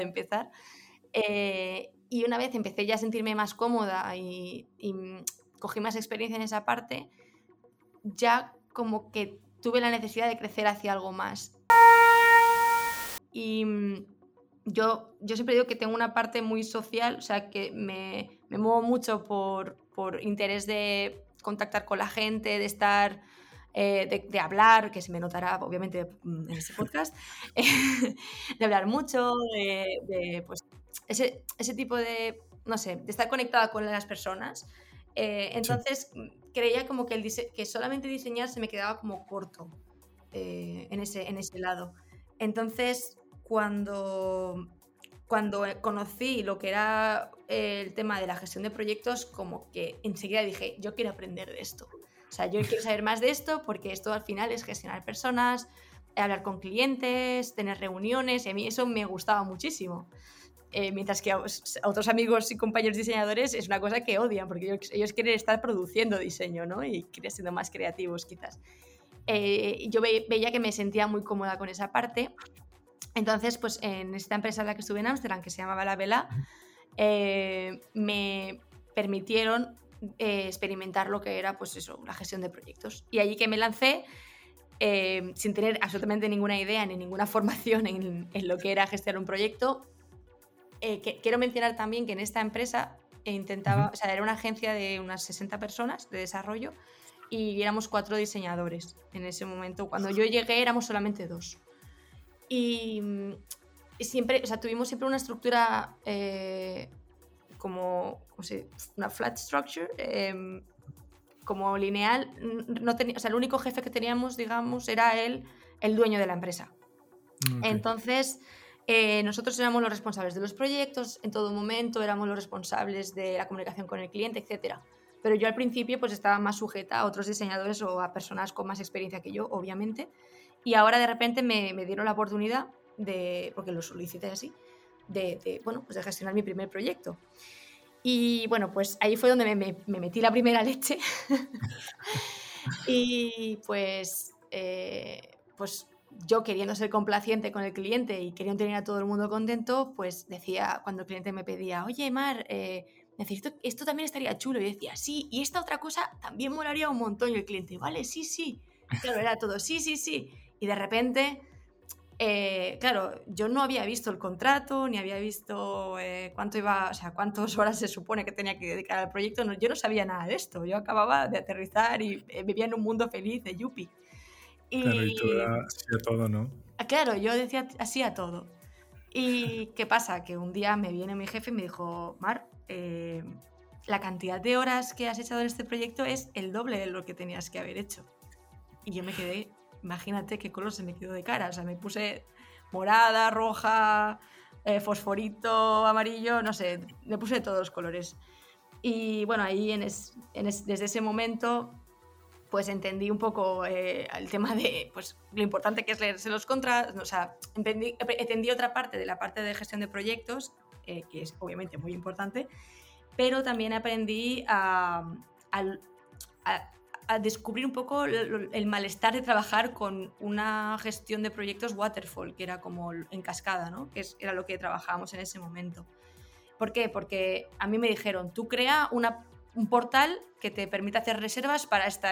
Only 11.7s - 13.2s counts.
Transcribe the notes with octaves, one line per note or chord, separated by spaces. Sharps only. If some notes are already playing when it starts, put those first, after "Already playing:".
Already playing: A#4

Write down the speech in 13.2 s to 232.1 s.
Y yo, yo siempre digo que tengo una parte muy social, o sea, que me, me muevo mucho por, por, interés de contactar con la gente, de estar, eh, de, hablar, que se me notará obviamente en ese podcast, de hablar mucho, de, pues, ese, ese, tipo de, no sé, de estar conectada con las personas. Eh, entonces creía como que, el que solamente diseñar se me quedaba como corto eh, en, ese, en ese lado. Entonces cuando, cuando conocí lo que era el tema de la gestión de proyectos, como que enseguida dije, yo quiero aprender de esto. O sea, yo quiero saber más de esto porque esto al final es gestionar personas, hablar con clientes, tener reuniones, y a mí eso me gustaba muchísimo. Eh, mientras que a, otros amigos y compañeros diseñadores es una cosa que odian, porque ellos, quieren estar produciendo diseño, ¿no? Y siendo más creativos, quizás. Eh, yo veía que me sentía muy cómoda con esa parte entonces, pues en esta empresa en la que estuve en Ámsterdam, que se llamaba La Vela, eh, me permitieron eh, experimentar lo que era, pues eso, la gestión de proyectos. Y allí que me lancé, eh, sin tener absolutamente ninguna idea ni ninguna formación en, lo que era gestionar un proyecto. Que, quiero mencionar también que en esta empresa intentaba, o sea, era una agencia de unas 60 personas de desarrollo y éramos cuatro diseñadores en ese momento. Cuando yo llegué éramos solamente dos. Y, siempre, o sea, tuvimos siempre una estructura eh, como, una flat structure, em, como lineal. No o sea, el único jefe que teníamos, digamos, era él, el dueño de la empresa. Entonces, eh, nosotros éramos los responsables de los proyectos, en todo momento éramos los responsables de la comunicación con el cliente, etc. Pero yo al principio pues estaba más sujeta a otros diseñadores o a personas con más experiencia que yo, obviamente. Y ahora de repente me, me dieron la oportunidad de, porque lo solicité así, de, bueno, pues de gestionar mi primer proyecto. Y bueno, pues ahí fue donde me, me, metí la primera leche. y pues, eh, pues yo queriendo ser complaciente con el cliente y queriendo tener a todo el mundo contento, pues decía, cuando el cliente me pedía, oye, Mar, eh, necesito, esto también estaría chulo. Y decía, sí, y esta otra cosa también molaría un montón. Y el cliente, vale, sí, sí. Claro, era todo, sí, sí, sí. Y de repente, eh, claro, yo no había visto el contrato, ni había visto eh, cuánto iba, o sea, cuántas horas se supone que tenía que dedicar al proyecto. yo no sabía nada de esto. Yo acababa de aterrizar y eh, vivía en un mundo feliz de Yuppie. Y, claro, y tú así a todo, ¿no? Ah, claro, yo decía así a todo. ¿Y qué pasa? Que un día me viene mi jefe y me dijo, Mar, la cantidad de horas que has echado en este proyecto es el doble de lo que tenías que haber hecho. Y yo me quedé imagínate qué color se me quedó de cara. O sea, me puse morada, roja, eh, fosforito, amarillo, no sé, me puse todos los colores. Y bueno, ahí en desde ese momento pues entendí un poco eh, el tema de pues, lo importante que es leerse los contras, o sea, entendí, otra parte de la parte de gestión de proyectos, eh, que es obviamente muy importante, pero también aprendí a descubrir un poco el, malestar de trabajar con una gestión de proyectos waterfall, que era como en cascada, ¿no? que era lo que trabajábamos en ese momento. ¿Por qué? Porque a mí me dijeron, tú crea un portal que te permita hacer reservas para esta